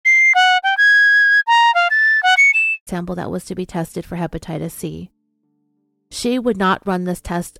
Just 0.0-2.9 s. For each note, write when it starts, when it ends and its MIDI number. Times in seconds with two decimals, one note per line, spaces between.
0.05 0.33 96
0.35 0.58 78
0.64 0.77 79
0.77 1.40 92
1.47 1.73 82
1.75 1.88 77
1.90 2.23 93
2.23 2.34 78
2.37 2.51 97
2.54 2.73 100